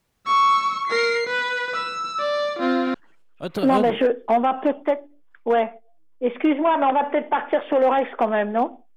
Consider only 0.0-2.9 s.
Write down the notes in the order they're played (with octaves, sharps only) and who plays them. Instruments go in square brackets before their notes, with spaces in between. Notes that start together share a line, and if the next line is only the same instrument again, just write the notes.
[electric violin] C#6 E6
A#4 C7
B4
E6
D5
C4 F4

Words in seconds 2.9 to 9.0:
Attends, non, mais je... on va peut-être... Ouais. Excuse-moi, mais on va peut-être partir sur le reste quand même, non?